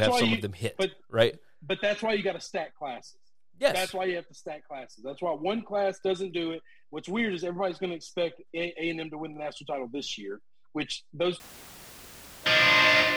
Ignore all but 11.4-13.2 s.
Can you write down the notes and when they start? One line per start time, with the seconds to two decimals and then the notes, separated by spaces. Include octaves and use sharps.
12.46 F3 D4 C5 D#5